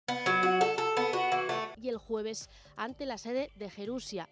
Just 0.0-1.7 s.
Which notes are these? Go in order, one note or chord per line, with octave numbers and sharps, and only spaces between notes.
B3
F#3
F#4
A4
A4
B3
F#4
E3
A3